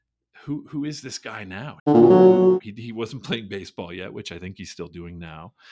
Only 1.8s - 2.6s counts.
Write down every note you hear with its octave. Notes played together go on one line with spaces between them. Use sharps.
D3
A#2
B2
F#3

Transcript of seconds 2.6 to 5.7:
He he wasn't playing baseball yet, which I think he's still doing now.